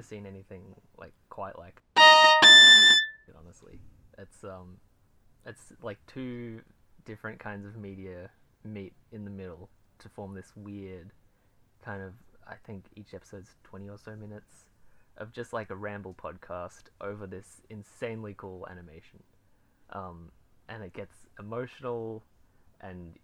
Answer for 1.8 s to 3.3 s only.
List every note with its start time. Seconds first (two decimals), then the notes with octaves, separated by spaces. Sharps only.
1.97 D#5 A#5
2.42 A6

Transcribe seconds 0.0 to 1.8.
seen anything like quite like